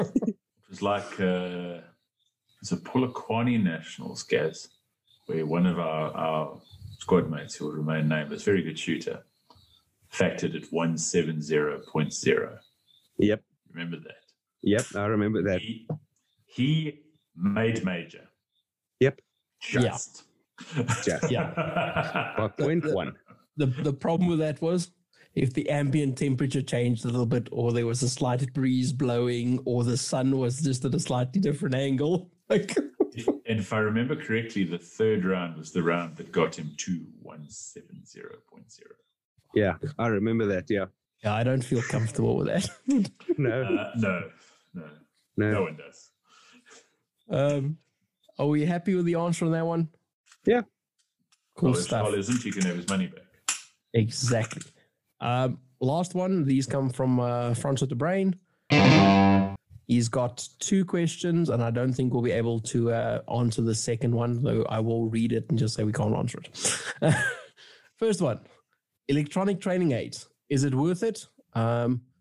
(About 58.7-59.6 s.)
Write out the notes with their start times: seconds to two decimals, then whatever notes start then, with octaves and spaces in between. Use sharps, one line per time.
58.72 D3
58.78 G2
58.84 C3
58.90 D#3
58.96 G2